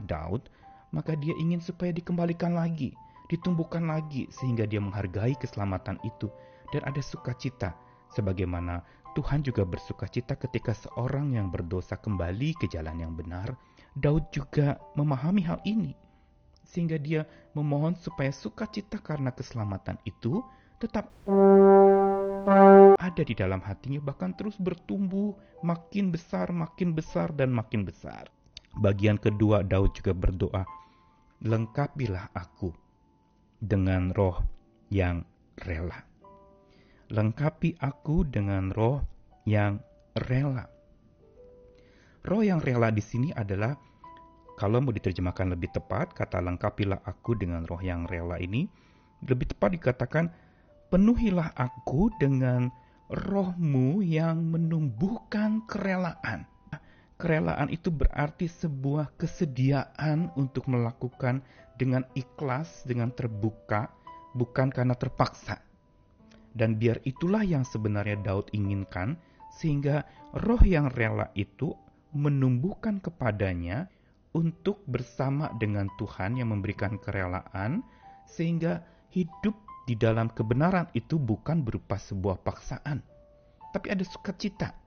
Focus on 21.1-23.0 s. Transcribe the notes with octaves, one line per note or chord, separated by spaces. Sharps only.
G3
G3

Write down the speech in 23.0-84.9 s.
ada di dalam hatinya, bahkan terus bertumbuh makin besar, makin besar, dan makin besar. Bagian kedua, Daud juga berdoa, "Lengkapilah aku dengan roh yang rela." Lengkapi aku dengan roh yang rela. Roh yang rela di sini adalah kalau mau diterjemahkan lebih tepat, kata lengkapilah aku dengan roh yang rela ini lebih tepat dikatakan penuhilah aku dengan rohmu yang menumbuhkan kerelaan. Kerelaan itu berarti sebuah kesediaan untuk melakukan dengan ikhlas, dengan terbuka, bukan karena terpaksa. Dan biar itulah yang sebenarnya Daud inginkan, sehingga roh yang rela itu menumbuhkan kepadanya untuk bersama dengan Tuhan yang memberikan kerelaan, sehingga hidup di dalam kebenaran itu bukan berupa sebuah paksaan, tapi ada sukacita